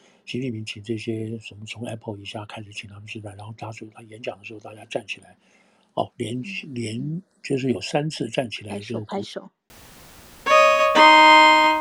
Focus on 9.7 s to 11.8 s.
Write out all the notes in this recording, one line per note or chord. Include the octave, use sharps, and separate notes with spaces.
C#5 D#5
D#4 C6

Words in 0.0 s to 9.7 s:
习近平请这些什么从 Apple 以下开始请他们吃饭，然后他说他演讲的时候，大家站起来，哦，连连就是有三次站起来之后拍手，